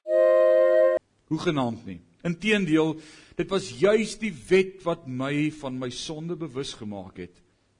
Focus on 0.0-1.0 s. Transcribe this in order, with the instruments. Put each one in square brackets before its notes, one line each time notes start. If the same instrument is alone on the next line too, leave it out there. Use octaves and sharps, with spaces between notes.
[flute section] F4 C5 D#5